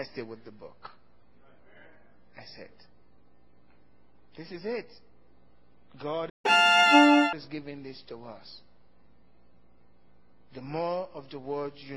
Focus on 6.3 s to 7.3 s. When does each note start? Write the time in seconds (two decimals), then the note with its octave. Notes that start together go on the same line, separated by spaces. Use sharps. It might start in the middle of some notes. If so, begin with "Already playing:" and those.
6.46 F5 A5
6.91 D4